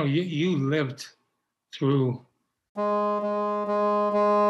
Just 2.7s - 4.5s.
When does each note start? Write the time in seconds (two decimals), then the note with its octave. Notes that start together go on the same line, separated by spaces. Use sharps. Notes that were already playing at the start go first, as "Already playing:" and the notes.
2.77 G#3
3.22 G#3
3.67 G#3
4.13 G#3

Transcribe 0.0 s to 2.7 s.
you, you lived through